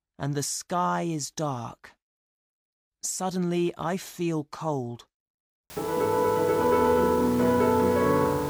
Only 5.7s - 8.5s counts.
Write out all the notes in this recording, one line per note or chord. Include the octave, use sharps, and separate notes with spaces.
E3 A4
B4
G#2 A4
G#2 B4
A4
E3 B4
A4
E2 B4
A4
E2
B4
F#3 A4
B2
F#2 B4
F#2 A4
F#3 B4
C#5
D3 B4
C#2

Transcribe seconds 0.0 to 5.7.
and the sky is dark. Suddenly I feel cold.